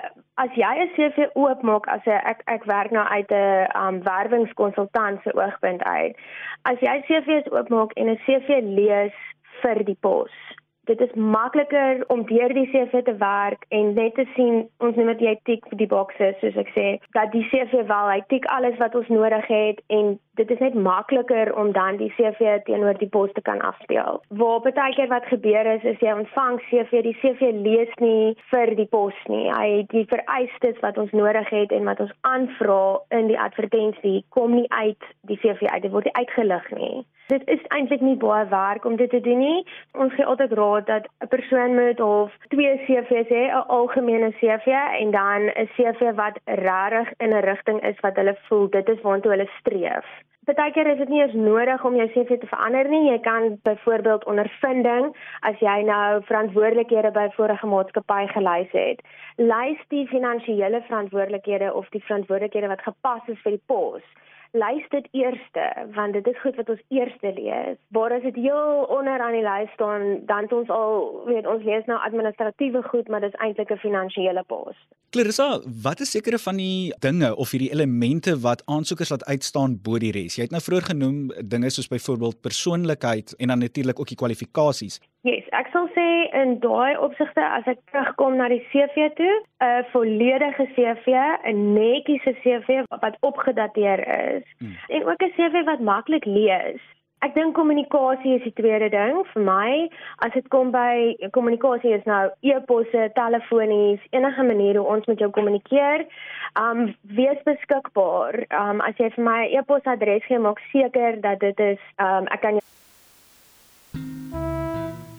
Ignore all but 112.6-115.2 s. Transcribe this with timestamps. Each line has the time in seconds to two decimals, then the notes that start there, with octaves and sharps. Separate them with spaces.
113.94 D#3 C4
114.33 C#2 E4
114.74 A#2 E3